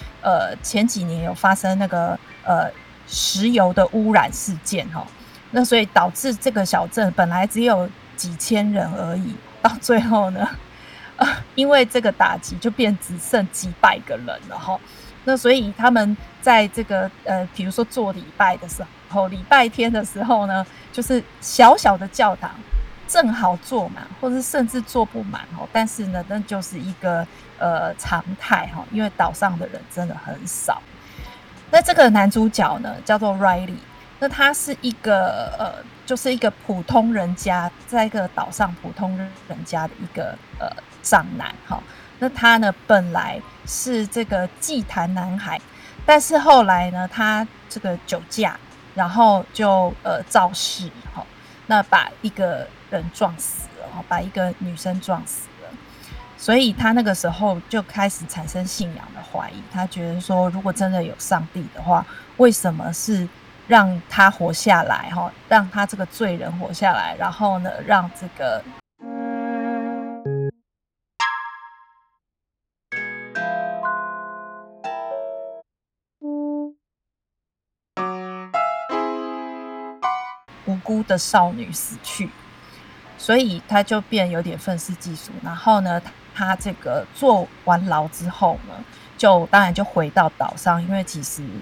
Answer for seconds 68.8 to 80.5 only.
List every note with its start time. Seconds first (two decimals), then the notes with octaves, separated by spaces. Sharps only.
69.04 A#3 C#4
70.25 C#3 G#4
71.20 A#5 C6 D6 E6 G#6
72.92 B2 G#3 G#6 C#7
73.35 F3 G#3 E4 G6
73.83 C6 F#6
74.84 E4 A#4 G5 A5
75.11 C#5
76.23 D4
77.97 F#3 D6
78.54 E5 F5 G#5 E6
78.89 C4 E4 G#4
80.02 F#5 B5 C6 D6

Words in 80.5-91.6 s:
无辜的少女死去？所以他就变有点愤世嫉俗，然后呢，他这个坐完牢之后呢，就当然就回到岛上，因为其实